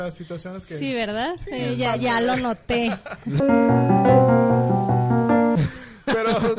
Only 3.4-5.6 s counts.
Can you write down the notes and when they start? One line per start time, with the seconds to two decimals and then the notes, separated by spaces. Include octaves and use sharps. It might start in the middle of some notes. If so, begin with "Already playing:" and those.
Already playing: C#4
3.49 A#3
3.68 B2
3.89 G3
4.05 B3
4.08 B2 C4
4.28 A#3
4.50 B2
4.69 G3
4.89 B2
5.10 A#3
5.29 A#3 D4